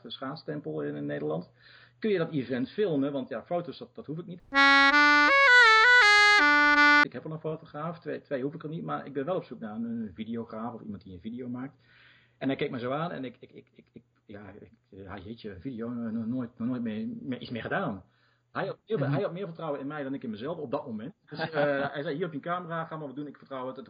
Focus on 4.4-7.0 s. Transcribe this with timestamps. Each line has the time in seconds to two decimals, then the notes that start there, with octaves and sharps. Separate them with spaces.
4.55 C#4
4.92 D4
5.29 C#5
5.47 B4
5.66 A4
5.84 B4
6.02 G#4
6.40 D4
6.75 D4